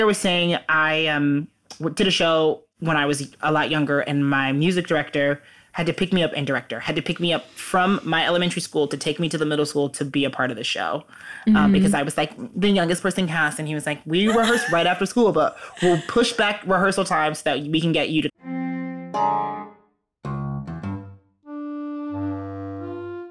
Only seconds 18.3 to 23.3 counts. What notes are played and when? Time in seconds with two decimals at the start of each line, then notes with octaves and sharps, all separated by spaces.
18.40 F3 C4
19.14 D3 G3 G#3 D5 A#5
20.25 C#2
20.67 E2
20.83 G2
21.45 D4
22.11 G2
22.79 F4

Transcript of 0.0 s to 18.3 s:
i was saying i um did a show when i was a lot younger and my music director had to pick me up and director had to pick me up from my elementary school to take me to the middle school to be a part of the show um, Mhm. because I was like the youngest person cast and he was like we rehearse right after school but we'll push back rehearsal time so that we can get you to